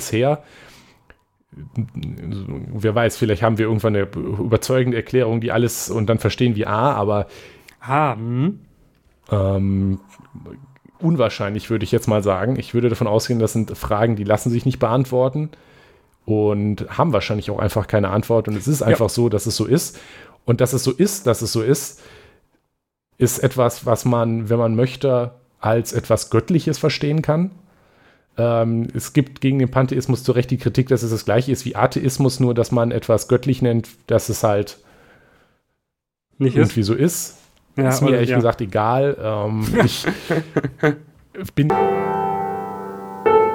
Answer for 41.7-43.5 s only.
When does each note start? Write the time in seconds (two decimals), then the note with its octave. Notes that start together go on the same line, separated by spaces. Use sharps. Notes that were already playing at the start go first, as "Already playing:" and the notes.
Already playing: G2 G4 A4
43.26 A4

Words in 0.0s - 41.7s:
es her? Wer weiß, vielleicht haben wir irgendwann eine überzeugende Erklärung, die alles und dann verstehen wir A, aber ah, hm. ähm, unwahrscheinlich, würde ich jetzt mal sagen. Ich würde davon ausgehen, das sind Fragen, die lassen sich nicht beantworten und haben wahrscheinlich auch einfach keine Antwort. Und es ist einfach ja. so, dass es so ist. Und dass es so ist, dass es so ist, ist etwas, was man, wenn man möchte, als etwas Göttliches verstehen kann. Ähm, es gibt gegen den Pantheismus zu Recht die Kritik, dass es das gleiche ist wie Atheismus, nur dass man etwas göttlich nennt, dass es halt nicht irgendwie ist. so ist. Ja, ist mir ehrlich ja. gesagt egal. Ähm, ich bin